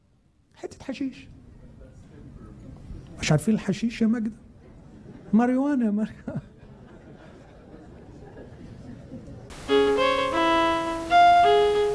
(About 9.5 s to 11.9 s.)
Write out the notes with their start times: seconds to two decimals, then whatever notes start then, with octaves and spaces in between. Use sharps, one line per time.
9.68 C#4 G#4
9.98 C5 C#5
10.32 E4
11.11 F5
11.43 G#4